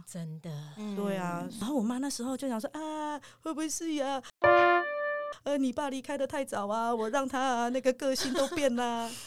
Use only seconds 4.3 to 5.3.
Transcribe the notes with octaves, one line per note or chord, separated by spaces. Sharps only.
F4 D5